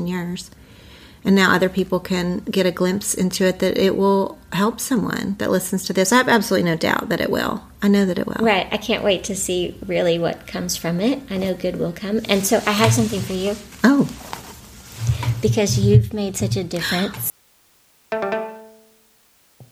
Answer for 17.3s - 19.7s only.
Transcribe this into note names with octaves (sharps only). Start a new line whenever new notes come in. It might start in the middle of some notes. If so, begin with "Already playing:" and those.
A3
G3
A3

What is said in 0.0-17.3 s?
and years. And now other people can get a glimpse into it that it will help someone that listens to this. I have absolutely no doubt that it will. I know that it will. right, I can't wait to see really what comes from it. I know good will come. And so I have something for you. Oh, because you've made such a difference